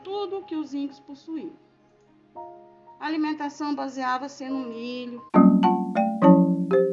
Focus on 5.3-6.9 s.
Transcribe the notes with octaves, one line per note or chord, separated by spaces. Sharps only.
F#3 G3 A#3 C4 C#4 F4
F4 F#5 A5
A3 D5 G5
F3 F#3 C#4 E4 C#5 A5
G4 C5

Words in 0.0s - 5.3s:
tudo o que os incas possuíam. A alimentação baseava-se no milho,